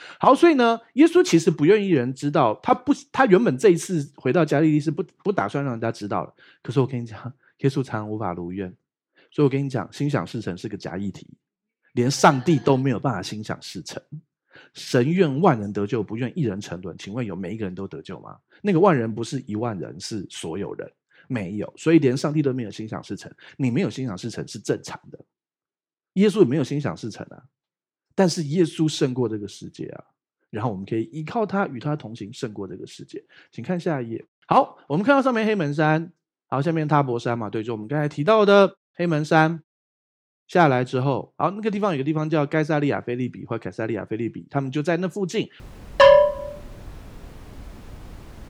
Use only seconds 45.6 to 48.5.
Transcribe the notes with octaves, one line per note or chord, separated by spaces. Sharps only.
C#5 D5 B5 C6